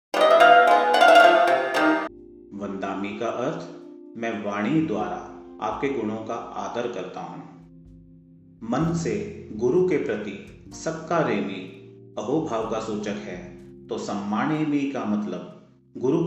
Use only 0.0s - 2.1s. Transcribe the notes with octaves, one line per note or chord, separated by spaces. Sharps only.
G3 B3
D#5
E5
B2 F5
G#3 B3
D3 F#5
F5
E5
F5
F3 A3
C3
D#3 G3 A#3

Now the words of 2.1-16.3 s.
वंदामी का अर्थ मैं वाणी द्वारा आपके गुणों का आदर करता हूँ। मन से गुरु के प्रति सबका रेमी अहोभाव का सूचक है। तो सम्मानेमी का मतलब गुरु